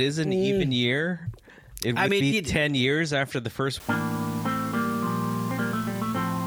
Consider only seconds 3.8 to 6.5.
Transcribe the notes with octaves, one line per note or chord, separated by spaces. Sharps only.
A2 E3 A#3 D4
A3 C4
G3 A#3
A#2 F3
C4
G3 A#3
A3
G3
A3
A2 F3 A3 C4